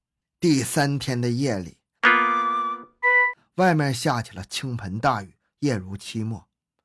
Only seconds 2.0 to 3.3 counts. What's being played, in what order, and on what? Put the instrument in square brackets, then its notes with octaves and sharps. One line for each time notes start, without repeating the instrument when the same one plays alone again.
[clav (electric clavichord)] A#3 B3 F4 [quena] D6
[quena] B4 [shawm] B5